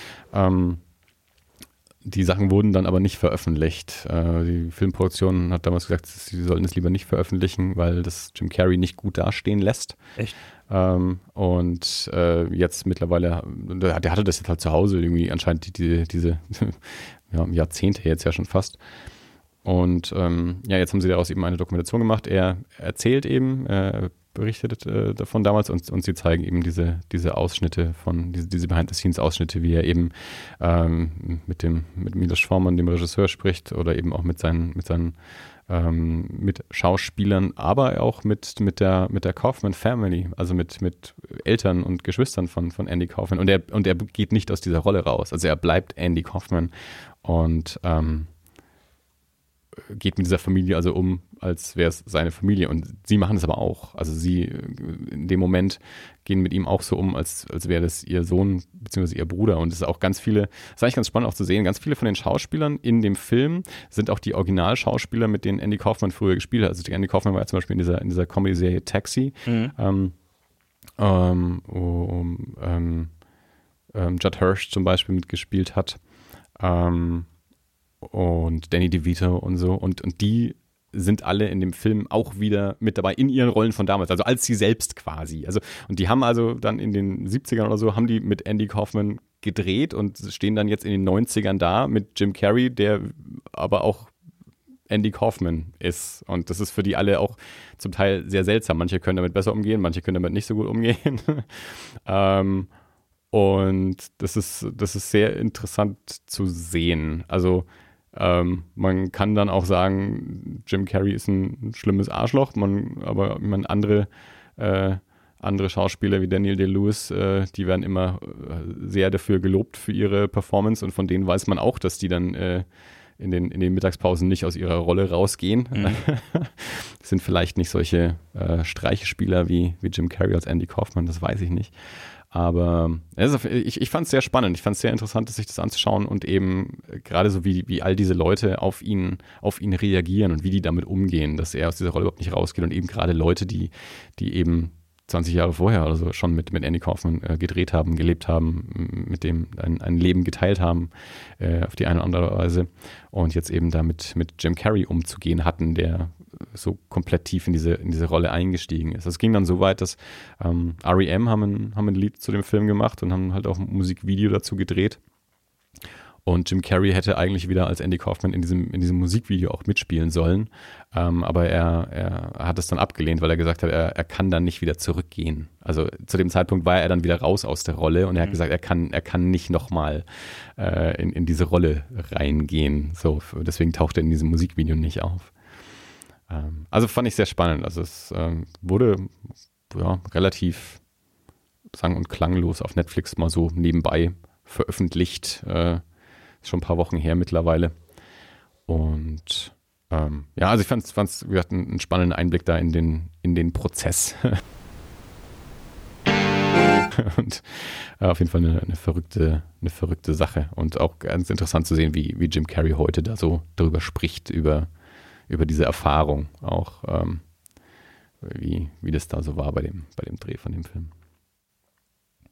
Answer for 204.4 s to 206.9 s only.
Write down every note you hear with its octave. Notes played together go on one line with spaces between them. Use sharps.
G2 D3 G3 A#3
F3 G#3 F5 G5 A5